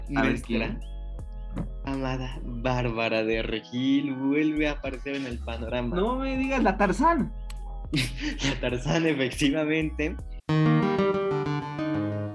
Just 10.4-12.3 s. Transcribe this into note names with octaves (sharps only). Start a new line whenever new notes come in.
D#3
A#3
G3
G3
G3
D3
D3
D3
D#4
G#2
D#4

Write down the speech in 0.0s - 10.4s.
A Nuestra amada Bárbara de Regil vuelve a aparecer en el panorama. No me digas la Tarzán. La Tarzán, efectivamente.